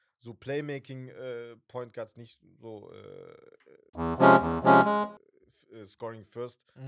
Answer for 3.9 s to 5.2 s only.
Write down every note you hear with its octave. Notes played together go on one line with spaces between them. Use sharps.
E2
C3 F3 G#3 C#4
E2
C3 F3 G#3 C#4
G#3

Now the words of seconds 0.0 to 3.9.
so Playmaking äh, Point Guards, nicht so äh,